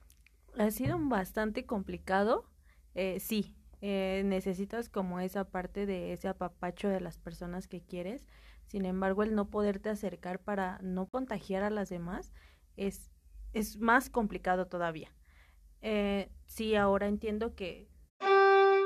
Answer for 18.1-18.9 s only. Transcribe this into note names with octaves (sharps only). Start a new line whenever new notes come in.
G4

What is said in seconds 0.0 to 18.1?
Ha sido bastante complicado, eh, sí. Eh, necesitas como esa parte de ese apapacho de las personas que quieres sin embargo, el no poderte acercar para no contagiar a las demás es, es más complicado todavía. Eh, sí, ahora entiendo que,